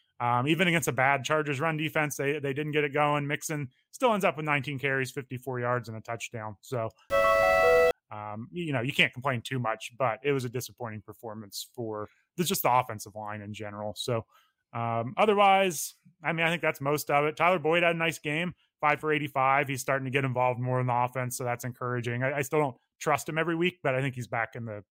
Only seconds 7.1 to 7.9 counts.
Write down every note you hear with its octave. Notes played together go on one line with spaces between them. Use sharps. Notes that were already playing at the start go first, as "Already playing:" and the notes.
Already playing: C#5 E5 C#6
C#6
F#5
B4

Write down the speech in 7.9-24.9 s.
um, you know, you can't complain too much, but it was a disappointing performance for the, just the offensive line in general. So, um, otherwise, I mean, I think that's most of it. Tyler Boyd had a nice game, five for 85. He's starting to get involved more in the offense, so that's encouraging. I, I still don't trust him every week, but I think he's back in the